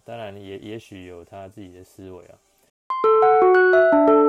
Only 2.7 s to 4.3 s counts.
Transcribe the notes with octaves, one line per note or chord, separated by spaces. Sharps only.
C6
A4
F#5
F#4
F#6
E5
D4
A4